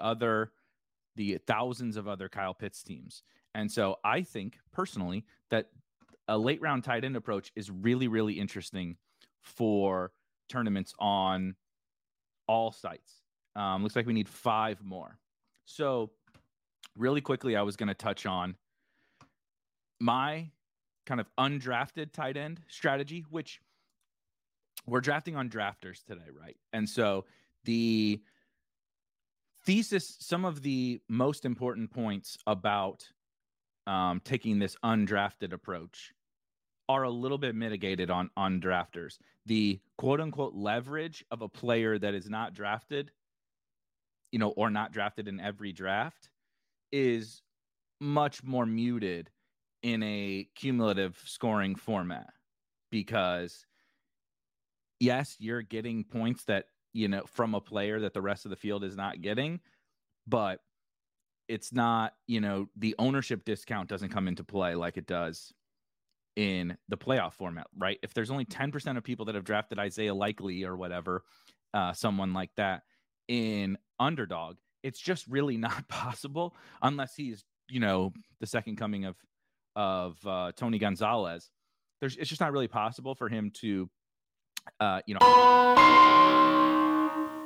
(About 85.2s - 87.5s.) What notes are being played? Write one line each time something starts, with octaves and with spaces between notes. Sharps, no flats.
B3 B5
D#4 C#5 C6 C7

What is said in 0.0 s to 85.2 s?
other, the thousands of other Kyle Pitts teams. And so I think personally that a late round tight end approach is really, really interesting for tournaments on all sites. Um, looks like we need five more. So, really quickly, I was going to touch on my kind of undrafted tight end strategy, which we're drafting on drafters today, right? And so the thesis, some of the most important points about um, taking this undrafted approach are a little bit mitigated on on drafters. The quote unquote leverage of a player that is not drafted, you know, or not drafted in every draft is much more muted in a cumulative scoring format because yes, you're getting points that you know, from a player that the rest of the field is not getting. But it's not, you know, the ownership discount doesn't come into play like it does in the playoff format, right? If there's only 10% of people that have drafted Isaiah Likely or whatever, uh, someone like that in underdog, it's just really not possible unless he's, you know, the second coming of of uh, Tony Gonzalez. There's it's just not really possible for him to uh, you know,